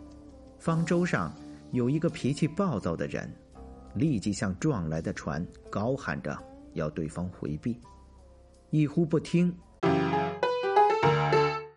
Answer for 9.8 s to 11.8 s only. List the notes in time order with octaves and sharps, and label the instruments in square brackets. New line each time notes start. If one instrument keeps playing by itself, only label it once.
[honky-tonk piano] F#2 C#3 E3 G4
G#4
B4
G4
G#4
A4
D2 D3 A#4
A4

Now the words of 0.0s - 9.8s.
方舟上有一个脾气暴躁的人，立即向撞来的船高喊着要对方回避，一呼不听，